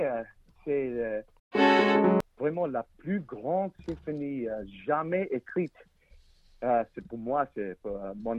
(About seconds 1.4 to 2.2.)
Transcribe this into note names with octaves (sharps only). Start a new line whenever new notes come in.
G#3 C#4 F#4 A4
G#3
G#3
F#3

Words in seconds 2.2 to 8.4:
vraiment la plus grande symphonie jamais écrite. C'est pour moi, c'est mon